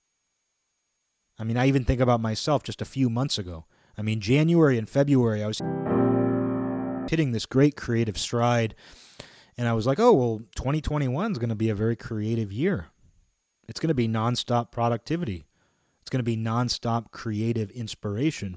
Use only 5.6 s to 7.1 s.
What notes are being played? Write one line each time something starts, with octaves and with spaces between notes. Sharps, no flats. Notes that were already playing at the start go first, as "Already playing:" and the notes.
Already playing: C3 E3 G3
A#1 A#2 G3 C4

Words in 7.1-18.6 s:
hitting this great creative stride, and I was like, oh, well, 2021 is going to be a very creative year. It's going to be nonstop productivity. It's going to be nonstop creative inspiration